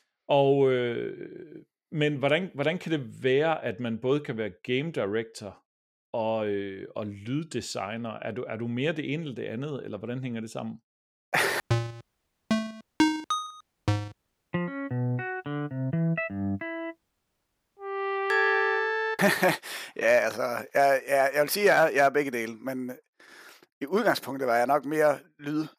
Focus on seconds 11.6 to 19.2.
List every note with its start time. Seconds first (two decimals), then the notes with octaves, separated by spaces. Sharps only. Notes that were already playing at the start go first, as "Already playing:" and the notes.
11.71 A#2
12.51 A3
13.00 D#4
13.30 D#6
13.88 G#2
14.54 F3
14.68 C#4
14.91 B2
15.19 F#4
15.46 D3
15.71 C3
15.93 E3
16.17 E5
16.30 G2
16.61 E4
17.79 G4
18.30 A4 G#6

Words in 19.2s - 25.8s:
ja, altså, jeg, jeg, jeg vil sige, at jeg, jeg er begge dele, men i udgangspunktet var jeg nok mere